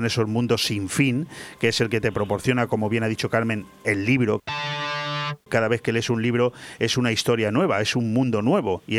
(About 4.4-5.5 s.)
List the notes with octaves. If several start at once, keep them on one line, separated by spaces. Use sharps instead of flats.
D3 A5